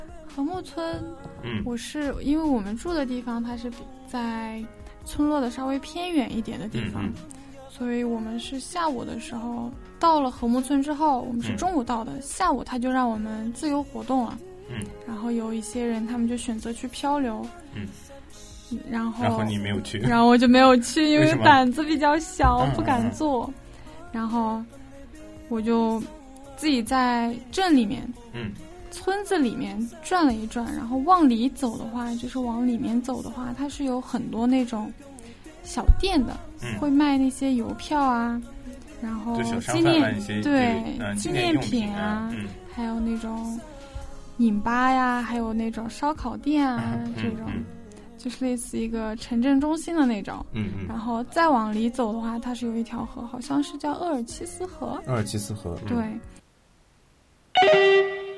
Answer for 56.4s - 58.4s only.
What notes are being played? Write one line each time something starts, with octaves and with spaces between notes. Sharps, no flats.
F#5
G4
D#5
G4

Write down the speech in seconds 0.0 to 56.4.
和睦村，嗯我是因为我们住的地方它是比在村落的稍微偏远一点的地方，嗯所以我们是下午的时候到了和睦村之后，我们是嗯中午到的，下午他就让我们自由活动了。嗯，然后有一些人他们就选择去漂流，嗯，然后然后你没有去。然后我就没有去，因为胆子比较小，嗯不敢做。然后我就自己在镇里面、嗯村子里面转了一转，然后往里走的话，就是往里面走的话，它是有很多那种小店的，嗯，会卖那些邮票啊，然后纪念对嗯纪念品啊，嗯还有那种饮吧呀，还有那种烧烤店啊、嗯这种。嗯就是类似一个城镇中心的那种。嗯嗯，然后再往里走的话，它是有一条河，好像是叫厄尔齐斯河。厄尔齐斯河，嗯对，，